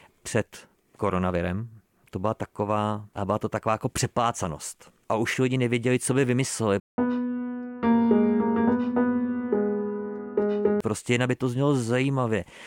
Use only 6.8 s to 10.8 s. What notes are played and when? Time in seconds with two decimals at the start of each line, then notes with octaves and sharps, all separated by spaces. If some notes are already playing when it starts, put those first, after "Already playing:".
6.98 B3
7.83 A#3
8.11 G#3
8.40 A#3
8.56 A#3
8.67 B3
8.96 B3
9.52 G#3
10.37 G#3
10.65 G#3